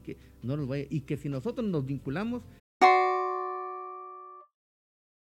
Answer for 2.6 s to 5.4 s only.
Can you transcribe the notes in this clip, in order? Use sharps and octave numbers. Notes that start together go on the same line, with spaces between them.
F#4 D5 C6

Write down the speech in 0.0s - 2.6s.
que no nos vaya, y que si nosotros nos vinculamos,